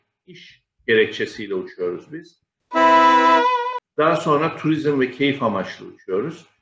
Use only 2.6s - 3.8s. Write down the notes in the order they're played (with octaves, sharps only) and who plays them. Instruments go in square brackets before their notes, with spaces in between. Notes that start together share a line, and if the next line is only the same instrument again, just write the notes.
[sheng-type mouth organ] C4 E4 E5 [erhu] B4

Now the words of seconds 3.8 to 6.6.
Daha sonra turizm ve keyif amaçlı uçuyoruz.